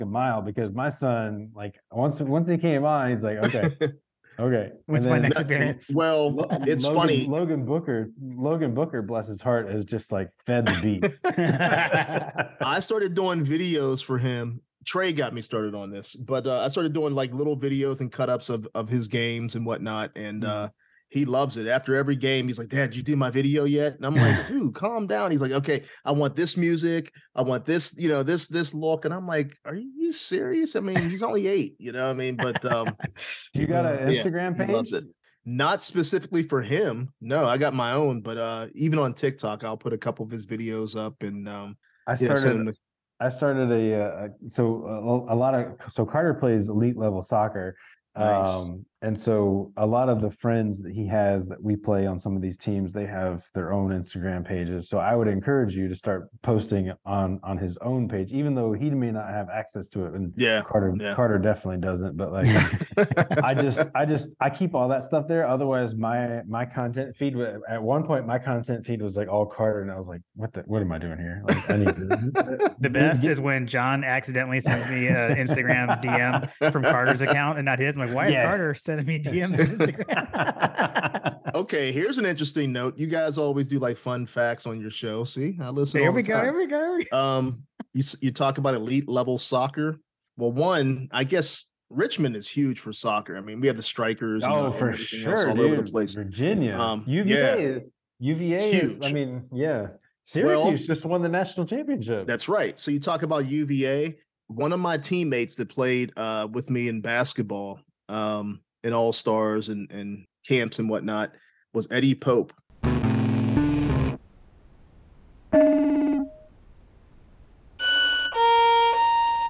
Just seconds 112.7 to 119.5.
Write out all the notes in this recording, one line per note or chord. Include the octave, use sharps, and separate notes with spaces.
D2 B2
A2 C3
E1 D3 D4
D#1 C#2 C3
C#4 D4 D#5
F#6
A#4
A#5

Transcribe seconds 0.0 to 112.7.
a mile. Because my son, like, once once he came on, he's like, okay, okay. What's And my next appearance? Well, Lo- it's Logan, funny. Logan Booker, Logan Booker, bless his heart, has just like fed the beast. I started doing videos for him. Trey got me started on this, but uh, I started doing like little videos and cut ups of of his games and whatnot, and uh, he loves it. After every game, he's like, "Dad, you do my video yet?" And I'm like, "Dude, calm down." He's like, "Okay, I want this music. I want this, you know, this this look." And I'm like, "Are you serious?" I mean, he's only eight, you know. what I mean, but um, you got an Yeah, Instagram he page? loves it. Not specifically for him. No, I got my own, but uh, even on TikTok, I'll put a couple of his videos up and um, I yeah, started. I started a, uh, so a, a lot of so Carter plays elite level soccer, Nice. um, and so a lot of the friends that he has that we play on some of these teams, they have their own Instagram pages. So I would encourage you to start posting on on his own page, even though he may not have access to it. And yeah. Carter yeah. Carter definitely doesn't, but like I just I just I keep all that stuff there. Otherwise, my my content feed at one point my content feed was like all Carter, and I was like, what the what am I doing here? Like I need to The best is when John accidentally sends me an Instagram DM from Carter's account and not his. I'm like, why is Yes. Carter sending me DMs on Instagram? Okay, here's an interesting note. You guys always do like fun facts on your show. See, I listen. Here all we the go. time. Here we go. here we go. Um, you you talk about elite level soccer. Well, one, I guess Richmond is huge for soccer. I mean, we have the strikers. oh, and for everything sure, else all dude. over the place. Virginia, Um, UVA, yeah. UVA is. I mean, yeah, Well- Syracuse just won the national championship. That's right. So you talk about UVA. One of my teammates that played uh, with me in basketball, um, in All Stars and and camps and whatnot, was Eddie Pope,